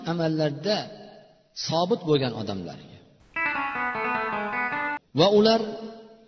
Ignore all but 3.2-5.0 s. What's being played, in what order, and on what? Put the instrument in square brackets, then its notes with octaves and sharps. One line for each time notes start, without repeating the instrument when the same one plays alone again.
[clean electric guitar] E4
D4
C#4
B3
A3
B3
A3
G#3
B3
D4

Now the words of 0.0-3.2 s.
amallarda sobit bo'lgan odamlarga